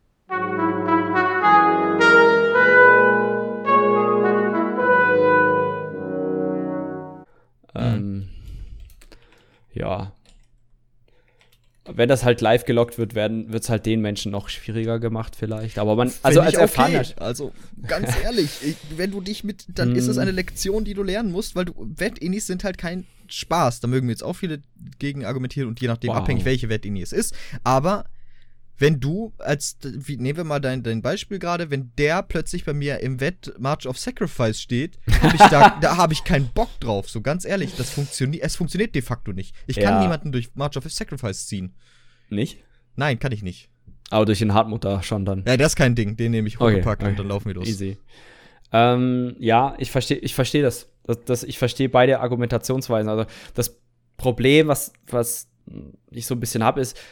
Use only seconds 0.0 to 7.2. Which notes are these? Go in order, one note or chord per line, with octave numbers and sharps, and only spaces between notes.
G#2 F#3 F#4
E4
E4
F#4
F#2 E3 G#3 G#4
A#4
A#2 G#3 B4
A#2 G#3 C#5
G#4
F#4
E4
G#2 D#3 F#3 B4
F#2 D#3 F#3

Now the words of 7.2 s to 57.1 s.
Mhm. Ähm, ja, wenn das halt live gelockt wird, werden wird es halt den Menschen noch schwieriger gemacht vielleicht. Aber man, also als erfahrener, okay. also ganz ehrlich, ich, wenn du dich mit, dann ist es eine Lektion, die du lernen musst, weil du Wettinis sind halt kein Spaß. Da mögen jetzt auch viele gegen argumentieren und je nachdem wow. abhängig, welche Wettini es ist. Aber wenn du als, wie, nehmen wir mal dein, dein Beispiel gerade, wenn der plötzlich bei mir im Wett March of Sacrifice steht, da, da habe ich keinen Bock drauf. So ganz ehrlich, das funktioniert, es funktioniert de facto nicht. Ich kann ja. niemanden durch March of Sacrifice ziehen. Nicht? Nein, kann ich nicht. Aber durch den Hartmutter schon dann. Ja, das ist kein Ding. Den nehme ich hochgepackt okay, okay. und dann laufen wir los. Easy. Ähm, ja, ich verstehe ich versteh das. das, das ich verstehe beide Argumentationsweisen. Also das Problem, was, was ich so ein bisschen habe, ist,